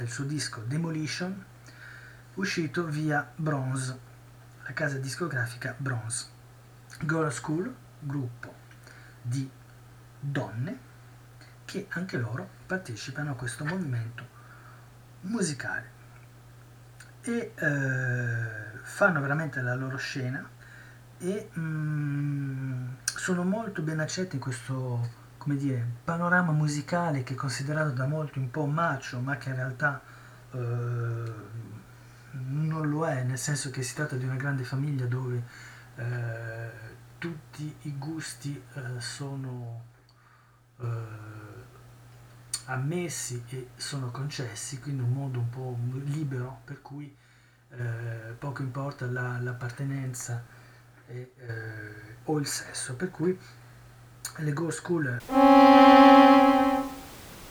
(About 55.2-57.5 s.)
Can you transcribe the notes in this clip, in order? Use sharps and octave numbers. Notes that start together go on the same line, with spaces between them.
C4 C#4